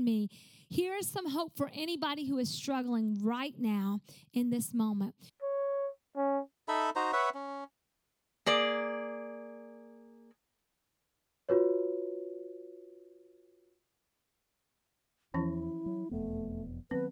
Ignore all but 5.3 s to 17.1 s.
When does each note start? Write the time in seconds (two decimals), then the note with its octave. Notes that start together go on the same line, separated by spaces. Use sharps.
5.42 C#5
6.16 C#4
6.68 D#4 A4 E5 B5
6.96 D#4 F#4 C5 A#5
7.13 B4 C#5 E5 F#5
7.34 C#4
8.46 A#3 G#4 D5
11.49 F4 F#4 B4 C#5
15.34 E2 E3 F3 C#4 E4
15.86 F#3
16.11 E1 F2 A3 B3
16.91 D#3 F#3 B3 C4 B4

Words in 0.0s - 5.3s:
me. Here is some hope for anybody who is struggling right now in this moment.